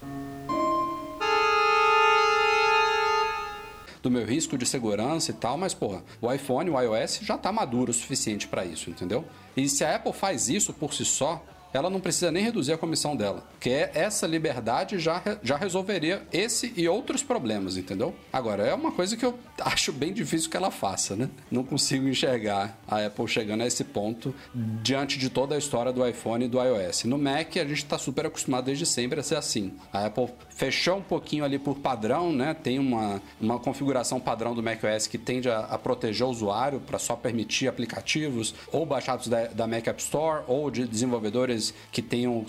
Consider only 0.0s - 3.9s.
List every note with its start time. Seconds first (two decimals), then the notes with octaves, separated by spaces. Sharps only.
0.02 C#3
0.49 D4 E4 D#5 C6
1.21 G#4 A4 D#6 F6